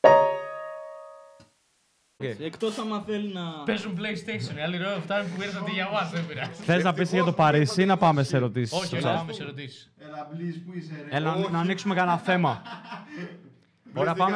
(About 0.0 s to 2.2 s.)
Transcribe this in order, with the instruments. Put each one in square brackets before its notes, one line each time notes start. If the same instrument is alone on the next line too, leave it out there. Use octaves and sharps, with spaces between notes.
[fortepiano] C#5 D#5 A#5